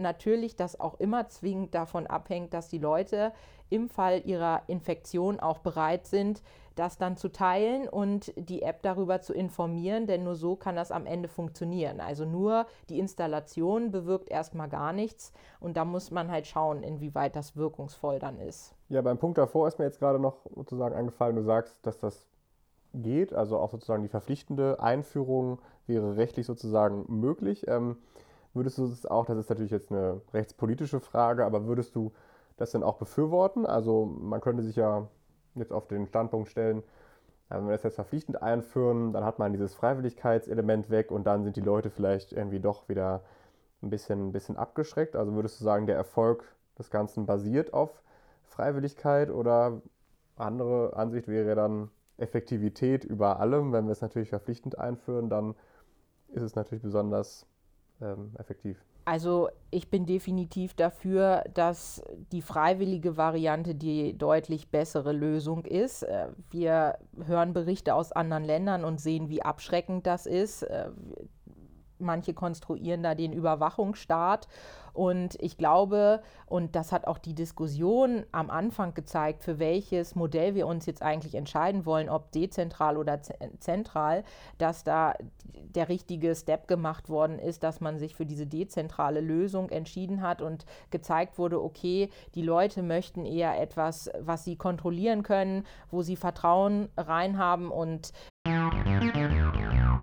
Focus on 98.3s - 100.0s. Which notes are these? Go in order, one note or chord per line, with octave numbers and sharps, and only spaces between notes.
E3
G1
G2
A#3
D3
D#2
G#1
B1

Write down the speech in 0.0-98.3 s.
natürlich das auch immer zwingend davon abhängt, dass die Leute im Fall ihrer Infektion auch bereit sind, das dann zu teilen und die App darüber zu informieren, denn nur so kann das am Ende funktionieren. Also nur die Installation bewirkt erstmal gar nichts und da muss man halt schauen, inwieweit das wirkungsvoll dann ist. Ja, beim Punkt davor ist mir jetzt gerade noch sozusagen eingefallen, du sagst, dass das geht, also auch sozusagen die verpflichtende Einführung wäre rechtlich sozusagen möglich. Ähm, würdest du es auch, das ist natürlich jetzt eine rechtspolitische Frage, aber würdest du das denn auch befürworten? Also man könnte sich ja jetzt auf den Standpunkt stellen, wenn wir das jetzt verpflichtend einführen, dann hat man dieses Freiwilligkeitselement weg und dann sind die Leute vielleicht irgendwie doch wieder ein bisschen, ein bisschen abgeschreckt. Also würdest du sagen, der Erfolg des Ganzen basiert auf Freiwilligkeit oder andere Ansicht wäre dann, Effektivität über allem. Wenn wir es natürlich verpflichtend einführen, dann ist es natürlich besonders ähm, effektiv. Also ich bin definitiv dafür, dass die freiwillige Variante die deutlich bessere Lösung ist. Äh, wir hören Berichte aus anderen Ländern und sehen, wie abschreckend das ist. Manche konstruieren da den Überwachungsstaat. Und ich glaube, und das hat auch die Diskussion am Anfang gezeigt, für welches Modell wir uns jetzt eigentlich entscheiden wollen, ob dezentral oder zentral, dass da der richtige Step gemacht worden ist, dass man sich für diese dezentrale Lösung entschieden hat und gezeigt wurde, okay, die Leute möchten eher etwas, was sie kontrollieren können, wo sie Vertrauen reinhaben und